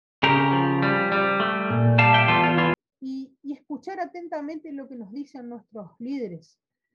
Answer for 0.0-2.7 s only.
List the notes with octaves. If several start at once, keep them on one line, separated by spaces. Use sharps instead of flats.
C#3 G4 A#4
F3
G3
G3
A3
A#2
G3 F5 A5
E5 G5
E2 F4 A4
F4
E3 F4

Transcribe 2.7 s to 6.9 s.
y, y, escuchar atentamente lo que nos dicen nuestros líderes,